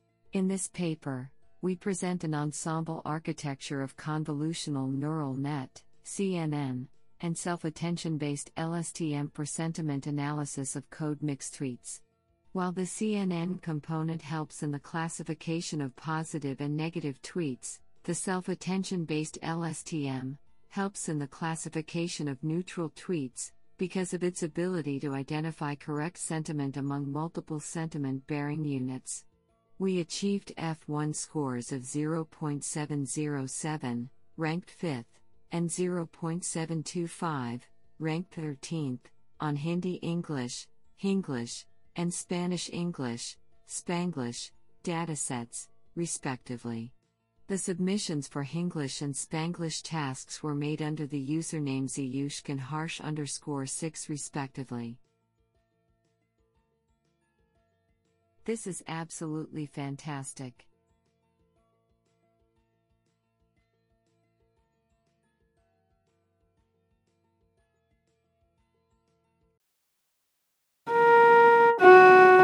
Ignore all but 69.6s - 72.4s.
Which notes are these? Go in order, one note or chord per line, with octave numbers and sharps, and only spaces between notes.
A#4
F#4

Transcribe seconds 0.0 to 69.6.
In this paper, we present an ensemble architecture of convolutional neural net CNN, and self attention based LSTM for sentiment analysis of code mixed tweets. While the CNN component helps in the classification of positive and negative tweets, the self attention based LSTM helps in the classification of neutral tweets because of its ability to identify correct sentiment among multiple sentiment bearing units. We achieved F1 scores of 0.707, ranked 5th and 0.725, ranked 13th, on Hindi English, Hinglish, and Spanish English, Spanglish, datasets, respectively. The submissions for Hinglish and Spanglish tasks were made under the usernames Ayushk and Harsh underscore 6 respectively. This is absolutely fantastic.